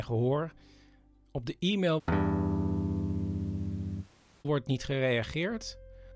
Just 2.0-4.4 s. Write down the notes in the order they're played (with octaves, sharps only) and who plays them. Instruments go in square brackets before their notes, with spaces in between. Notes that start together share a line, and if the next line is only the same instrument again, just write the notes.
[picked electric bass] E2 G2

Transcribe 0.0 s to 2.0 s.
gehoor. Op de e-mail